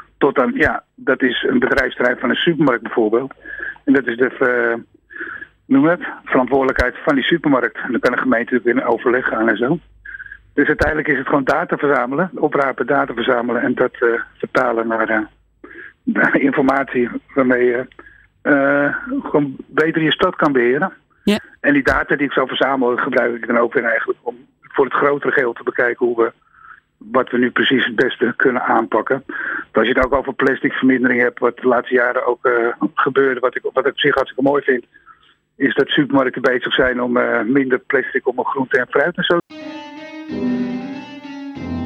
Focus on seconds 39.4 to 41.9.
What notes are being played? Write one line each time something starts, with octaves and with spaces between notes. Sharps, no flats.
D#4
C#4
D4
D#4
E2 B2 G3 C4
A#3
B3
C4
C#4
D4
C#4
F1 E2 C3 C4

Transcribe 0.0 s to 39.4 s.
Tot dan, ja, dat is een bedrijfsterrein van een supermarkt bijvoorbeeld. En dat is de, uh, noem het, verantwoordelijkheid van die supermarkt. En dan kan een gemeente binnen overleg gaan en zo. Dus uiteindelijk is het gewoon data verzamelen, oprapen, data verzamelen en dat uh, vertalen naar uh, informatie waarmee je uh, gewoon beter je stad kan beheren. Ja. En die data die ik zo verzamel, gebruik ik dan ook weer eigenlijk om voor het grotere geheel te bekijken hoe we wat we nu precies het beste kunnen aanpakken. Als je het ook over plastic vermindering hebt, wat de laatste jaren ook gebeurde, wat ik, wat ik op zich hartstikke mooi vind, is dat supermarkten bezig zijn om uh, minder plastic om groente en fruit en zo